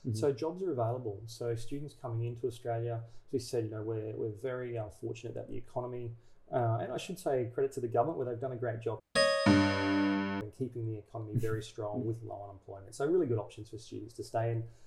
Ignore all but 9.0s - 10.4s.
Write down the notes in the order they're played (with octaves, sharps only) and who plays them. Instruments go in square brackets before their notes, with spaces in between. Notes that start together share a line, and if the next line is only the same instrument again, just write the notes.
[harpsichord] C#5 D#5
[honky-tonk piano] G2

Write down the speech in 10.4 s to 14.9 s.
in keeping the economy very strong with low unemployment. So really good options for students to stay in.